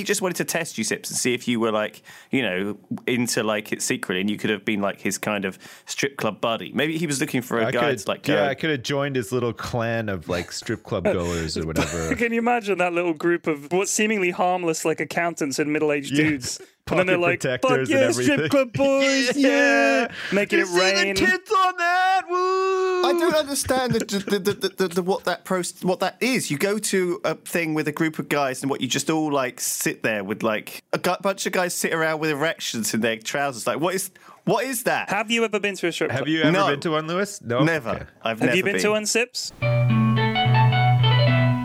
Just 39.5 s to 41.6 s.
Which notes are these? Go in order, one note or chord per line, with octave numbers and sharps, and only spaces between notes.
B2 D5
A3
A3 A4
F#5
B2
A5
B2 F#5
B2 A4
B4
D5
B3 E5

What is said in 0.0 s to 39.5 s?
just wanted to test you sips and see if you were like you know into like it secretly and you could have been like his kind of strip club buddy maybe he was looking for a I guy could, to like yeah, go, I could have joined his little clan of like strip club goers or whatever. Can you imagine that little group of what seemingly harmless like accountants and middle-aged Yeah. dudes? And then they're Pocket like, "Fuck protectors and yeah, everything." strip club boys, yeah, making it see rain." the tits on that? Woo! I don't understand the, the, the, the, the, the, what that prost, what that is. You go to a thing with a group of guys, and what you just all like sit there with like a gu- bunch of guys sit around with erections in their trousers. Like, what is what is that? Have you ever been to a strip club? Have you ever No. been to one, Lewis? No, never. Okay. I've Have never you been, to one, Sips?